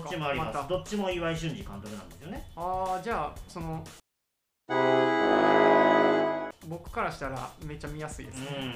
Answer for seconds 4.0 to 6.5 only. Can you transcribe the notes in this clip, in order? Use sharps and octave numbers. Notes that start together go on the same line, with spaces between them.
C3 E4 G#4 F#5
G#1